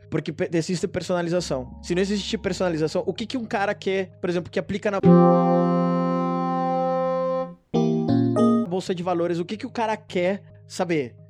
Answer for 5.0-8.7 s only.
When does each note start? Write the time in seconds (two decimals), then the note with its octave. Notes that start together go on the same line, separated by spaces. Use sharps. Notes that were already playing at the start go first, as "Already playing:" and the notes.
5.03 F3 C4 G4
7.74 E3 A#3 E4 G4
8.08 A#2 C#4 F4
8.36 A#3 G#4 D#5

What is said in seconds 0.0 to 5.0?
Porque existe personalização. Se não existe personalização, o que, que um cara quer, por exemplo, que aplica na